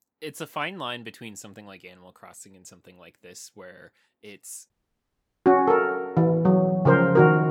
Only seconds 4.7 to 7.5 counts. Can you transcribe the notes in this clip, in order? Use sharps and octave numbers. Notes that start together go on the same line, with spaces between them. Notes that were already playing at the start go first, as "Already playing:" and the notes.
C#4 F#4
A4 A#4
E3
F#3
C#3 F3 A#4 C5
D#3 F#4 A#4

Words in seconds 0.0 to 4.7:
it's a fine line between something like Animal Crossing and something like this, where it's